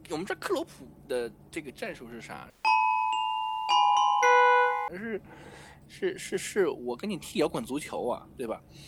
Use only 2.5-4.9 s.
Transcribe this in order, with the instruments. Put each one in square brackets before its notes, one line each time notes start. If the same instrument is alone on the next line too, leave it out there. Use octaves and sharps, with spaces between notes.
[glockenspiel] A5 B5
F7
G#5 B5 C6
C6
[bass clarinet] B4 [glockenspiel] C7